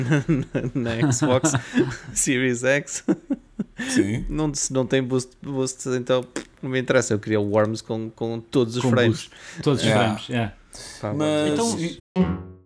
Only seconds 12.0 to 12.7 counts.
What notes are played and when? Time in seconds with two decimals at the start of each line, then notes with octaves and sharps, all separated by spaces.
12.16 F#3
12.21 E2
12.26 F#2